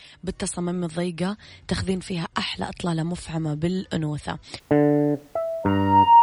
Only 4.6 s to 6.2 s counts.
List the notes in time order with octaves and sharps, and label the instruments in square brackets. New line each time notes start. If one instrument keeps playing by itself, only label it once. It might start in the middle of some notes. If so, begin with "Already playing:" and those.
[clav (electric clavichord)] D3
E5
[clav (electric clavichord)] G2 [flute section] A#5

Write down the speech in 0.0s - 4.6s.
بالتصاميم الضيقة تاخذين فيها أحلى إطلالة مفعمة بالأنوثة.